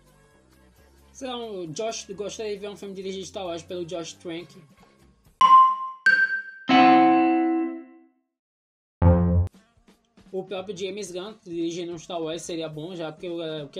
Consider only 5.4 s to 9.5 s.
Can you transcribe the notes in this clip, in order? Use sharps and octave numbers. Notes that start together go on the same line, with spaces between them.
C6
G6
C4 E4 F#5
F2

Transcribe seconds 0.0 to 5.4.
Sei lá, o Josh, gostaria de ver um filme dirigido Star Wars pelo Josh Trank.